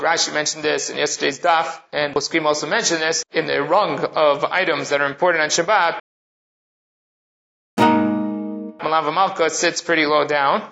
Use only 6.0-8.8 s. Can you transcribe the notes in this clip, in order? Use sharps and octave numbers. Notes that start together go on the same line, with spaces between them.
G#3 A#3 D#4 A#4 D#5 F#5